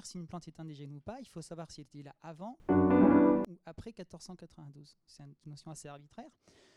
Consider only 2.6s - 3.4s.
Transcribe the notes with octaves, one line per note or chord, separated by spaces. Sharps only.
F#2 D4 F#4
B3 D4
E3 G3 C#4
B3 D4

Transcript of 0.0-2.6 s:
si une plante est indigène ou pas, il faut savoir si elle était là avant